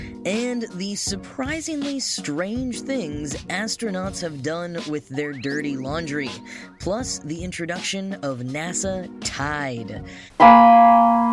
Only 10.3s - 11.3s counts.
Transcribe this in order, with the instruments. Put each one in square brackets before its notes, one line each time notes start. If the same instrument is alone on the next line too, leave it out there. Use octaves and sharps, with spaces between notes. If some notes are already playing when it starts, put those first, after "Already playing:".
[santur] A#3 G#5 B5 C6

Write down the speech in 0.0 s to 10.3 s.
And the surprisingly strange things astronauts have done with their dirty laundry. Plus, the introduction of NASA Tide.